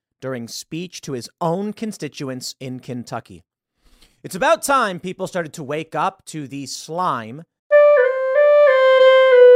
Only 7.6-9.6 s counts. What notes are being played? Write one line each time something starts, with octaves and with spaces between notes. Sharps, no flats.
D5
B4
C5
D5
C5
C5
B4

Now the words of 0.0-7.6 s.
during speech to his own constituents in Kentucky. It's about time people started to wake up to the slime